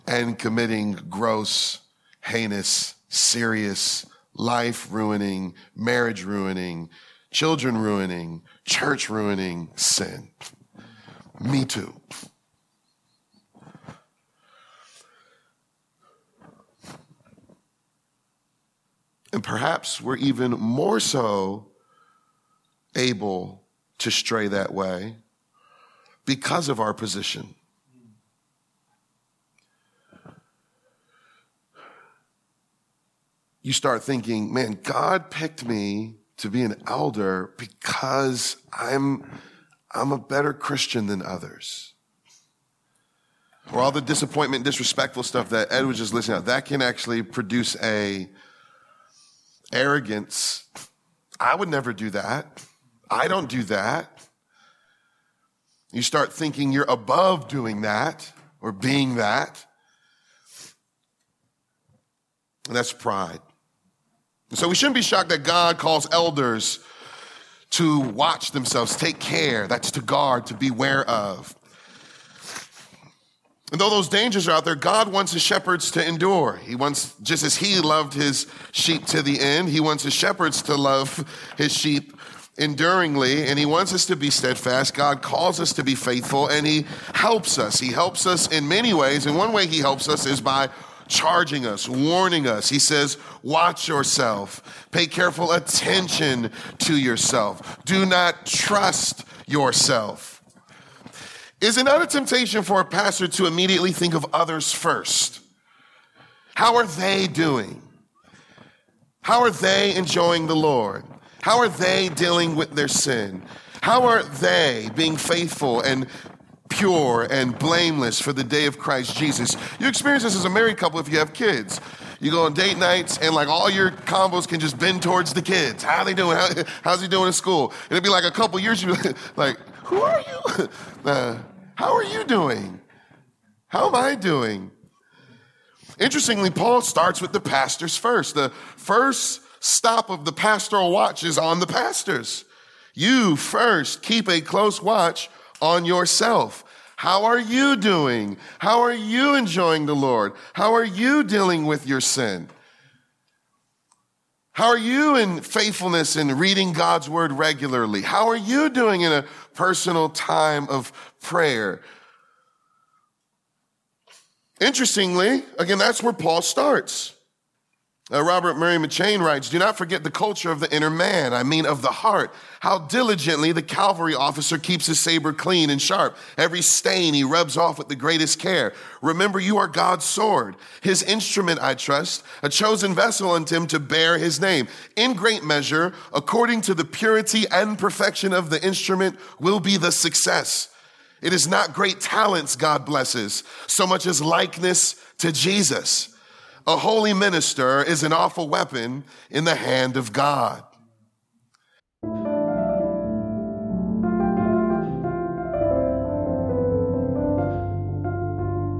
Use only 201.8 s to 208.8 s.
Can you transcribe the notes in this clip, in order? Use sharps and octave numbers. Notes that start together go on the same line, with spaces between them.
A2 E4 E5
G3
D4 D5
E3
F5
B1 E5
G3 D5
E4 E5
G3
A2
A2
G3
A2
B1
A2
B1 F4 F5
B1 G4 G5
A2 F4 F5
E5
G3 F4 F5
E3 G4 G5
C3
C3 F4 F5
E3
E3 F5
E5
G1 D5
E4 E5
G1 C4 C5
G1
F2 D4 D5
E3
C4 C5
G1
E3 B3 B4
F2 A4
C3
C4 C5
C3
D4 D5
G1
D3 F4 F5
G1
D3
D3
D3 F4 F5
D3
G1 F4 F5
D3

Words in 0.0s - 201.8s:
and committing gross, heinous, serious, life ruining, marriage ruining, children ruining, church ruining sin. Me too. And perhaps we're even more so able to stray that way because of our position. You start thinking, man, God picked me to be an elder because I'm, I'm a better Christian than others. Or all the disappointment, disrespectful stuff that Ed was just listening to, that can actually produce a arrogance. I would never do that. I don't do that. You start thinking you're above doing that or being that. And that's pride. so we shouldn't be shocked that God calls elders to watch themselves, take care. That's to guard, to beware of. And though those dangers are out there, God wants his shepherds to endure. He wants, just as he loved his sheep to the end, he wants his shepherds to love his sheep enduringly, and he wants us to be steadfast. God calls us to be faithful, and he helps us. He helps us in many ways. And one way he helps us is by charging us, warning us. He says, watch yourself. Pay careful attention to yourself. Do not trust yourself. Is it not a temptation for a pastor to immediately think of others first? How are they doing? How are they enjoying the Lord? How are they dealing with their sin? How are they being faithful and pure and blameless for the day of Christ Jesus. You experience this as a married couple if you have kids. You go on date nights and like all your combos can just bend towards the kids. How are they doing? How, how's he doing in school? It'd be like a couple years, you'd be like, who are you? Uh, how are you doing? How am I doing? Interestingly, Paul starts with the pastors first. The first stop of the pastoral watch is on the pastors. You first keep a close watch on yourself. How are you doing? How are you enjoying the Lord? How are you dealing with your sin? How are you in faithfulness in reading God's word regularly? How are you doing in a personal time of prayer? Interestingly, again, that's where Paul starts. Uh, Robert Murray McCheyne writes, Do not forget the culture of the inner man, I mean of the heart. How diligently the cavalry officer keeps his saber clean and sharp. Every stain he rubs off with the greatest care. Remember, you are God's sword, his instrument, I trust, a chosen vessel unto him to bear his name. In great measure, according to the purity and perfection of the instrument, will be the success. It is not great talents God blesses, so much as likeness to Jesus. A holy minister is an awful weapon in the hand of God.